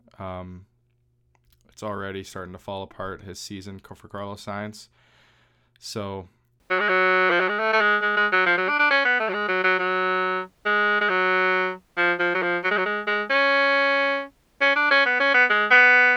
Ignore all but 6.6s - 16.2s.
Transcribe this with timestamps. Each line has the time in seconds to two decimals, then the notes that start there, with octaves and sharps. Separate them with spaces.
6.70 F#3
6.80 G#3
6.89 F#3
7.30 F3
7.40 F#3
7.49 G#3
7.59 A3
7.73 A3
7.81 G#3
8.02 G#3
8.17 G#3
8.32 F#3
8.46 F3
8.57 F#3
8.69 D4
8.79 D4
8.91 C#4
9.05 B3
9.20 A3
9.29 F#3
9.34 G#3
9.49 F#3
9.64 F#3
9.79 F#3
10.66 G#3
11.01 G#3
11.09 F#3
11.97 F3
12.19 F3
12.35 F#3
12.42 F3
12.64 F#3
12.71 G#3
12.78 F#3
12.86 G#3
13.07 G#3
13.30 C#4
14.61 C#4
14.76 D4
14.91 C#4
15.06 B3
15.20 C#4
15.34 B3
15.50 G#3
15.71 B3